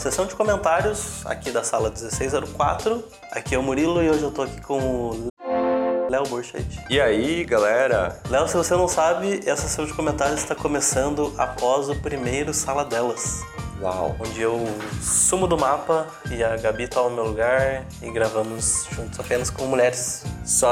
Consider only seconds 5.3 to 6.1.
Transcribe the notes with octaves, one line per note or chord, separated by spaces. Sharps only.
A3 C4 F4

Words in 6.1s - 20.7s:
Léo Borchardt. E aí, galera? Léo, se você não sabe, essa sessão de comentários está começando após o primeiro Sala Delas, Uau. onde eu sumo do mapa e a Gabi toma meu lugar e gravamos juntos apenas com mulheres, Só